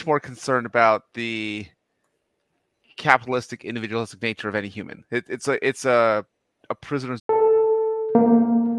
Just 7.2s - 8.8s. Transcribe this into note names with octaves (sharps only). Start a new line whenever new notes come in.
A4
A#3